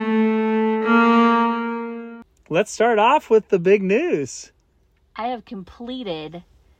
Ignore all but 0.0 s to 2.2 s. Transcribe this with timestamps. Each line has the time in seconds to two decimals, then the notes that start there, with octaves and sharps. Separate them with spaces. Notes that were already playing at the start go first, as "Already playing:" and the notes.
Already playing: A3
0.83 A#3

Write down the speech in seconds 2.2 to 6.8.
let's start off with the big news. I have completed